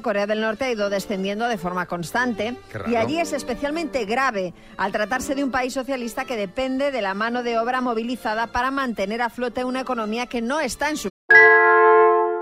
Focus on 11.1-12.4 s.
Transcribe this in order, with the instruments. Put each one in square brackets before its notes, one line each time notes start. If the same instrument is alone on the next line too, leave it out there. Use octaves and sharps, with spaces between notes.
[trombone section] F4 A4 [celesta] G#6 B6